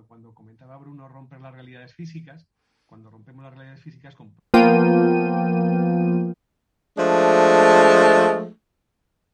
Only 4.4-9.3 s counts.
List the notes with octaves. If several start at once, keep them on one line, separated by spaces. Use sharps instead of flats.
F3 A#3 B3 F4 G5 D#7
F3 G#3 A3 D4